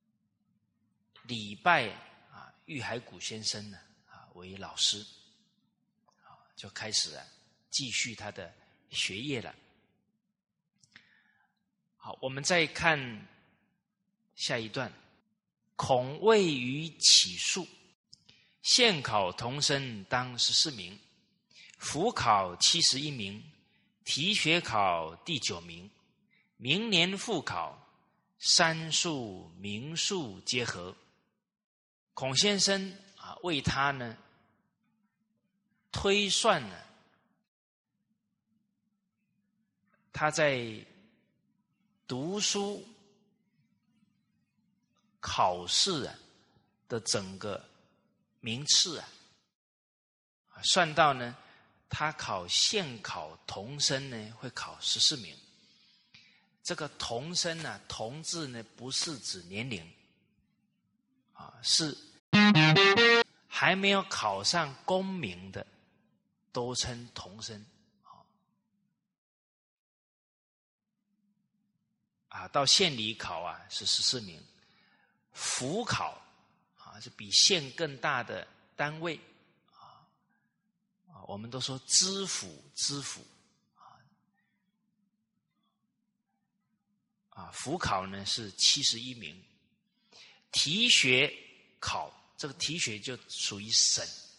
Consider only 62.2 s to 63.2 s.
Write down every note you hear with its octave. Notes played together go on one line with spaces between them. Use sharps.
G#3
D#3
G3
A#3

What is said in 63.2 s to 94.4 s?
还没有考上功名的，都称童生。啊，到县里考啊是十四名，府考啊是比县更大的单位，我们都说知府知府。啊啊，府考呢是七十一名，提学考这个提学就属于省。